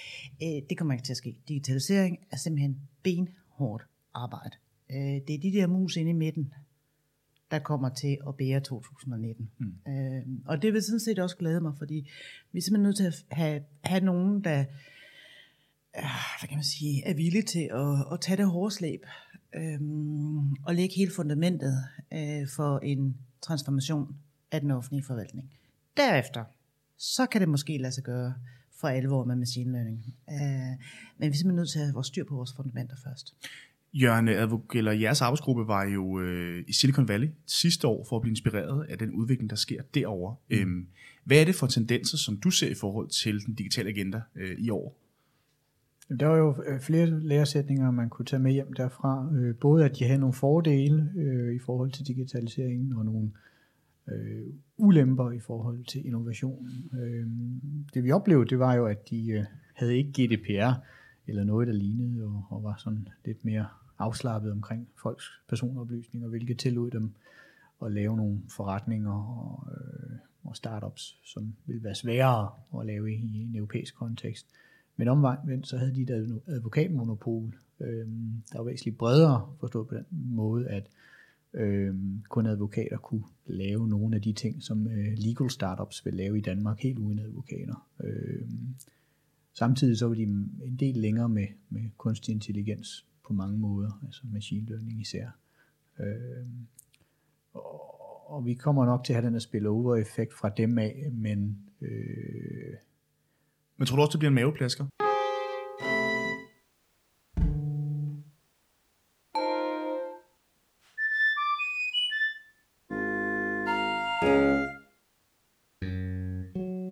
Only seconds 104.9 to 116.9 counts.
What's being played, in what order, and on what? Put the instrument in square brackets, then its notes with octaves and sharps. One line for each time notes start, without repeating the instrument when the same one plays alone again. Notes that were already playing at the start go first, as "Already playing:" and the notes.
[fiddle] G4 C5 [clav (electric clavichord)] G#4
[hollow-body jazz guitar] B1 C3 A3 [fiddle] B5
[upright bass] D3 D#3
[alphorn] D#4 [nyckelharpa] F4 A#4 [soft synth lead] C5 [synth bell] A5
[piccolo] A6
A6
D6
D#7
F#7
A6
[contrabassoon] G#1 [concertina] F4
[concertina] F5 F6 [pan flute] A#5
[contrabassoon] C#2 [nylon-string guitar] G#3 C#4
[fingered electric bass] F#2
F#3